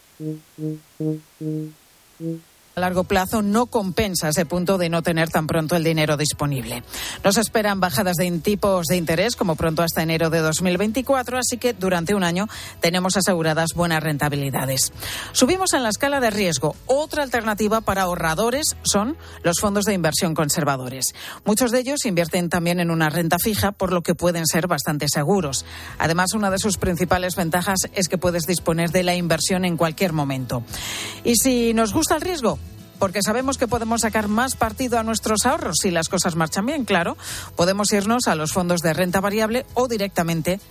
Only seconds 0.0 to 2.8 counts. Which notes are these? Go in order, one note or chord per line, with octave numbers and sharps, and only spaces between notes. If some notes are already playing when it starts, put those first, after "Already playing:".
D#3
D#3
D#3
D#3
E3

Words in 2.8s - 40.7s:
largo plazo no compensa ese punto de no tener tan pronto el dinero disponible. Nos esperan bajadas de tipos de interés como pronto hasta enero de 2024, así que durante un año tenemos aseguradas buenas rentabilidades. Subimos en la escala de riesgo. Otra alternativa para ahorradores son los fondos de inversión conservadores. Muchos de ellos invierten también en una renta fija, por lo que pueden ser bastante seguros. Además, una de sus principales ventajas es que puedes disponer de la inversión en cualquier momento. Y si nos gusta el riesgo, porque sabemos que podemos sacar más partido a nuestros ahorros si las cosas marchan bien, claro, podemos irnos a los fondos de renta variable o directamente